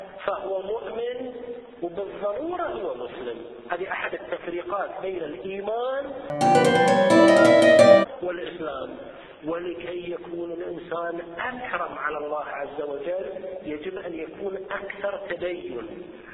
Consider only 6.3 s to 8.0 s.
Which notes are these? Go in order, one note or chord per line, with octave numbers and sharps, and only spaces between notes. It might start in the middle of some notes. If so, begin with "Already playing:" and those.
Already playing: D3
F2 G4
B4
C5
G3
C#5
E4 D5
D#5
F5
E4 E5
D#5
G3 D5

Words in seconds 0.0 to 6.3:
فهو مؤمن وبالضرورة هو مسلم. هذه أحد التفريقات بين الإيمان